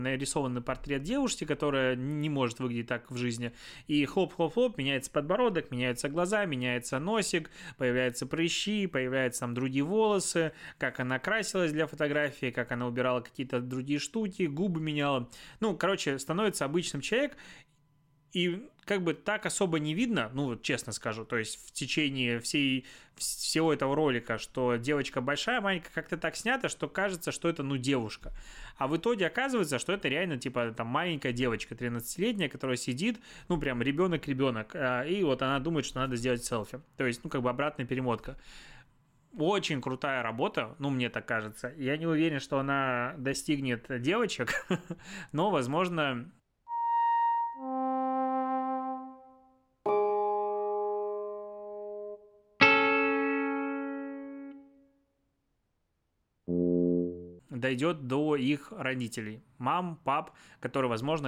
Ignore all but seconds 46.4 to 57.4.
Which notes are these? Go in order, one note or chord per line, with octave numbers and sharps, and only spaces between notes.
A#5
C4
G#3 D6
C#4 A4
F2